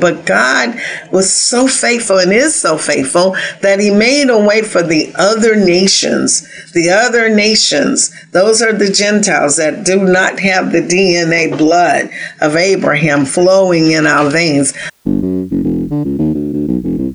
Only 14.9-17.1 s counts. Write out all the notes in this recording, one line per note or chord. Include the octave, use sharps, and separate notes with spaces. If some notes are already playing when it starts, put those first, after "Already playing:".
G1
F#2
F#1
F1
D3
C#2
D#2
D2
D2
B1
F1
C2